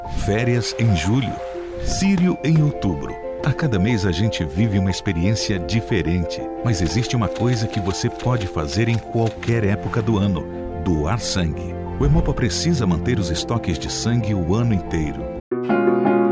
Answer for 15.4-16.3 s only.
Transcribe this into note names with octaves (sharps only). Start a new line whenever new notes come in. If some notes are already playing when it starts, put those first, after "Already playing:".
B2
G#3 C#4 F4
B2
G#3 C#4 F4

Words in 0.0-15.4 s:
férias em julho, Sírio em outubro. A cada mês a gente vive uma experiência diferente, mas existe uma coisa que você pode fazer em qualquer época do ano: doar sangue. O Hemopa precisa manter os estoques de sangue o ano inteiro